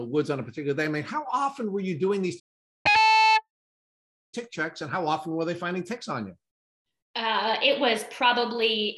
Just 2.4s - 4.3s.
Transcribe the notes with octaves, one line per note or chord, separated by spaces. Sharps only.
G#4
A4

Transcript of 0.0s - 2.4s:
the woods on a particular day? I mean, how often were you doing these